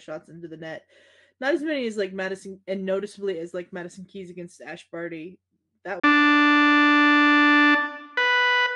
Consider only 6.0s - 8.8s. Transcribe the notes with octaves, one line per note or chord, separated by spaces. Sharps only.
D4
B4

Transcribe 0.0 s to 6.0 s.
shots into the net, not as many as like Madison, and noticeably as like Madison Keys against Ash Barty. That